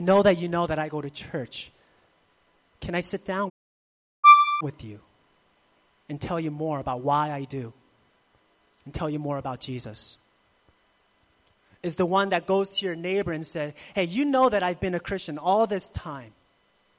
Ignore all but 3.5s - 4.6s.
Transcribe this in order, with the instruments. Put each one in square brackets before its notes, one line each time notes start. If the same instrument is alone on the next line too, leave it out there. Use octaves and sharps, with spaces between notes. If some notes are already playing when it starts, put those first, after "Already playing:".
[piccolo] D6